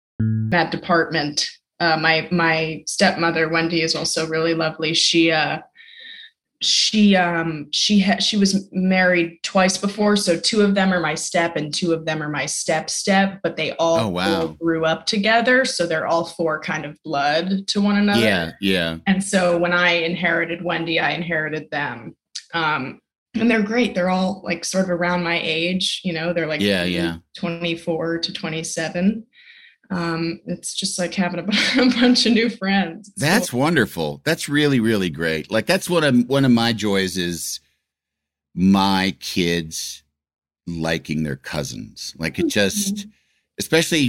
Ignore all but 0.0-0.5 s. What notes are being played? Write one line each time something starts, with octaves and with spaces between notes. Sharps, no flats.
A2